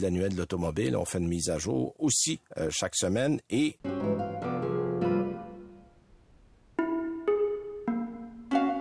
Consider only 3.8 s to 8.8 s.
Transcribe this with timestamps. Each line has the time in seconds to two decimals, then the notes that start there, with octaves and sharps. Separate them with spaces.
3.84 C4 C#4 F#4 G4
4.00 G#2 E3
4.19 F5
4.42 F1 B3 D4 D6
4.62 F3 G#4
5.01 G3 A3 A#3 F4 B4
6.79 E4
7.28 G#4
7.88 A#3
8.51 C#4 F#4 F5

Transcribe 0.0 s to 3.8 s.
de l'annuel de l'automobile. On fait une mise à jour aussi euh, chaque semaine et